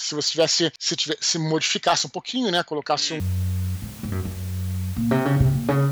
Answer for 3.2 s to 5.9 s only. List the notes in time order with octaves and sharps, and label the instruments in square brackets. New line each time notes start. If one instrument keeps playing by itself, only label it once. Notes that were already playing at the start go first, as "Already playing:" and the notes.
Already playing: [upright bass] F#2
G#2
G#2
F#2
F#2
A#2
C3
C#3
C3
A#2
C#3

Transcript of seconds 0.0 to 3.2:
Se você tivesse, se, tivesse, se modificasse um pouquinho, né, colocasse hum.